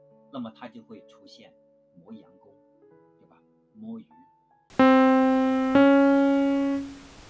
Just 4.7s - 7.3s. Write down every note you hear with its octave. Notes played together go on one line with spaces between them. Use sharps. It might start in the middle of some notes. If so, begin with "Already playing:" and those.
C4
C#4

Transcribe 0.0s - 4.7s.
那么他就会出现磨洋工，对吧？摸鱼